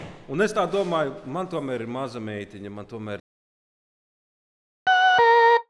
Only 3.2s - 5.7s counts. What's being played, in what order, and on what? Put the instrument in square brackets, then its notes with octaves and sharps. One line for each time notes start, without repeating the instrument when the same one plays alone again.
[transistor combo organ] F#5
A#4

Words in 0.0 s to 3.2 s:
Un es tā domāju, man tomēr ir maza meitiņa, man tomēr